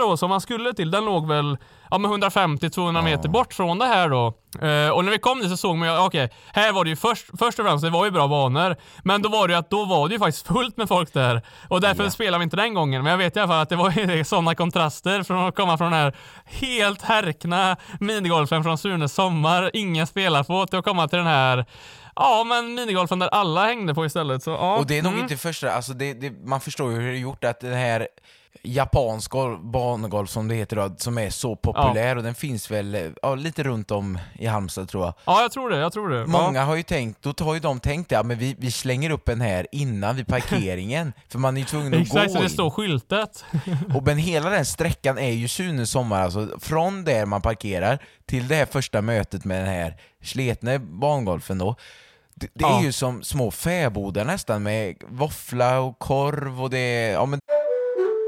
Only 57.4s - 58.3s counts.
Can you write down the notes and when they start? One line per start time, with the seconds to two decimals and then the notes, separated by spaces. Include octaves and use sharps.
57.49 D5
57.68 B4
57.97 F#4
58.05 A4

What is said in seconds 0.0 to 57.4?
då som man skulle till, den låg väl ja, med 150-200 meter bort från det här då. Eh, och när vi kom dit så såg man ju, okej, här var det ju först, först och främst, det var ju bra banor, men då var det ju att då var det ju faktiskt fullt med folk där. Och därför Ja. spelade vi inte den gången, men jag vet i alla fall att det var ju sådana kontraster från att komma från den här helt härkna minigolfen från Sunes sommar, ingen spelar på, till att komma till den här Ja, men minigolfen där alla hängde på istället. Så, ja. Och det är nog mm. inte första, alltså det, det, man förstår ju hur det är gjort att den här japansk gol- banegolf som det heter då, som är så populär och den finns väl eh, ja, lite runt om i Halmstad tror jag. Ja, jag tror det. Jag tror det. Många har ju tänkt, då har ju de tänkt ja men vi, vi slänger upp en här innan vid parkeringen, för man är ju tvungen Ja. att Exakt, gå det in. står skyltat. Och men hela den sträckan är ju Sunes sommar, alltså från där man parkerar till det här första mötet med den här sletne bangolfen då. Det, det Ja. är ju som små fäbodar nästan med våffla och korv och det är, ja men